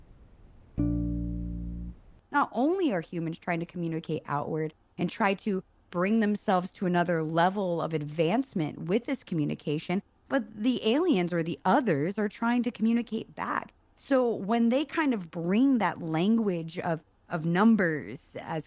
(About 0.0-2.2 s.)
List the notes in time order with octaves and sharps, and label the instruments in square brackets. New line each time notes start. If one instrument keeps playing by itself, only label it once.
[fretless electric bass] A#1 D4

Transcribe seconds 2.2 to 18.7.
Not only are humans trying to communicate outward and try to bring themselves to another level of advancement with this communication, but the aliens or the others are trying to communicate back. So when they kind of bring that language of of numbers as